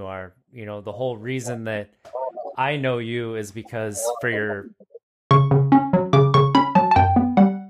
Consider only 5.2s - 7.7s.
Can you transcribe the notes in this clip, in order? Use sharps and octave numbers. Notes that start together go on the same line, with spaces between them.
C#3 C#6
C#3
C#4
F#3
C#3 D6
C#3 C#6
C#4 B5
F#3 A5
A5
F#2 G5
B3
G3 F#5